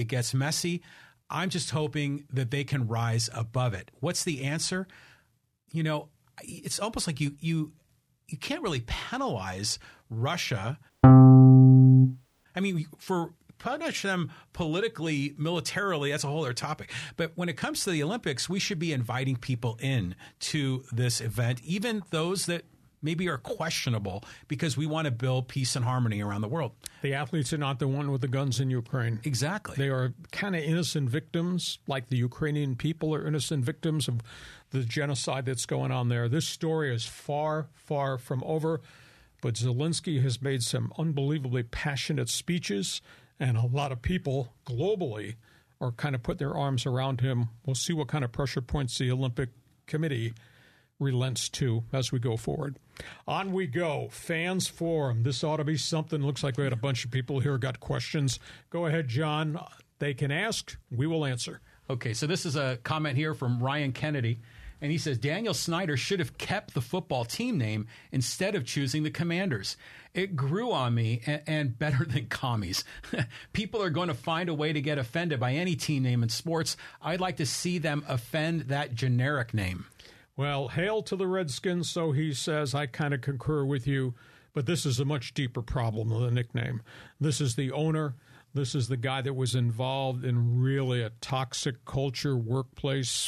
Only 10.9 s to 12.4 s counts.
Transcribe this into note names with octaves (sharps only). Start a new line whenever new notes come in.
C3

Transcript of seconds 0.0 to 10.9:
It gets messy. I'm just hoping that they can rise above it. What's the answer? You know, it's almost like you you you can't really penalize Russia.